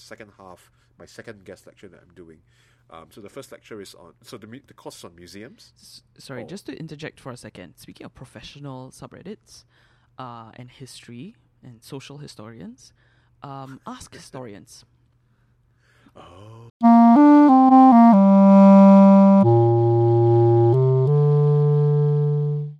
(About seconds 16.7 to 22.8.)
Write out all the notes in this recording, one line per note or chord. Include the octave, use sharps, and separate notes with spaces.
A#3
D4
C4
C4
A#3
G3
A#2
C3
D3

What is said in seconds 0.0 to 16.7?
second half, my second guest lecture that I'm doing. Um, so the first lecture is on, so the the course is on museums. S- sorry, Oh. just to interject for a second. Speaking of professional subreddits uh, and history and social historians, um, Ask Historians. Oh,